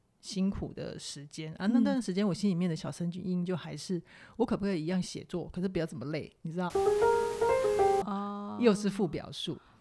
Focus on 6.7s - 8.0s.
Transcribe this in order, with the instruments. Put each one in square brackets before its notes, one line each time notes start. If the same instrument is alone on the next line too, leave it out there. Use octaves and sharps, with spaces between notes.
[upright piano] G4
G#4
A#4
A#4
C5
G#4
G4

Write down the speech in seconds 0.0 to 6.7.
辛苦的时间啊，那段时间我心里面的小声音就还是、嗯、我可不可以一样写作，可是不要这么累，你知道？